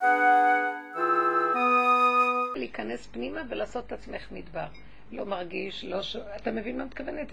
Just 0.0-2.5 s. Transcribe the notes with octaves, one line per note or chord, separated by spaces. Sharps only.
B3 D4 G#4 F#5
E3 F4 G#4 G5 E6
B3 D#6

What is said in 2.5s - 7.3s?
להיכנס פנימה ולעשות את עצמך מדבר. לא מרגיש, לא ש... אתה מבין מה מתכוונת?